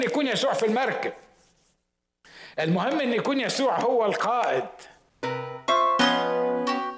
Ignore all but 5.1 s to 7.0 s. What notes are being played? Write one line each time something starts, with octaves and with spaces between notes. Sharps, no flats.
C3 A#4 B4
F4 C5 E5 C#6
F3 B3 C#4 B4 D#5 C6 D#6
F#4 G4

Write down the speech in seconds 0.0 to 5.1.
يكون يسوع في المركب. المهم إن يكون يسوع هو القائد.